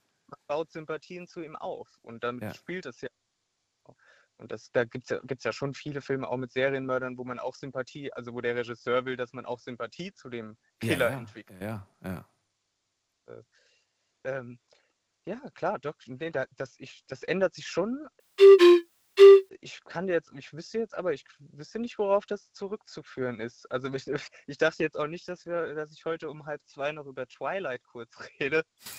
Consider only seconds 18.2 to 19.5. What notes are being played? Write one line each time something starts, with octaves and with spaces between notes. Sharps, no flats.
G4
F4
G4